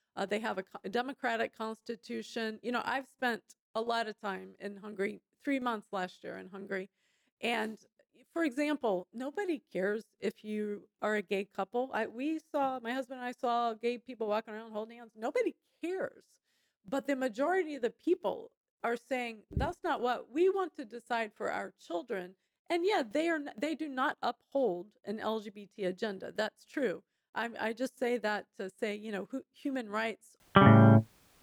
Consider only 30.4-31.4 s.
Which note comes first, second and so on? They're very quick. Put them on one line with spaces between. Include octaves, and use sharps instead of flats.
G3 C#3 A2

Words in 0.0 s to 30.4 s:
Uh, they have a, a democratic constitution. You know, I've spent a lot of time in Hungary, three months last year in Hungary. And for example, nobody cares if you are a gay couple. I, we saw, my husband and I saw gay people walking around holding hands. Nobody cares. But the majority of the people are saying that's not what we want to decide for our children. And yeah, they are they do not uphold an LGBT agenda. That's true. I, I just say that to say, you know, hu- human rights